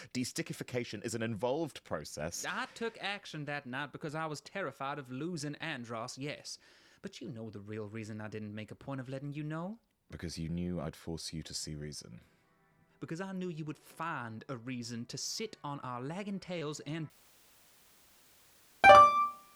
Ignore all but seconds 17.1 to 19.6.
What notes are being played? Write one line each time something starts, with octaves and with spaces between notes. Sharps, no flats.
G5
D5
D6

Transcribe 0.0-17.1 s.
Destickification is an involved process. I took action that night because I was terrified of losing Andros, yes. But you know the real reason I didn't make a point of letting you know? Because you knew I'd force you to see reason. Because I knew you would find a reason to sit on our lagging tails and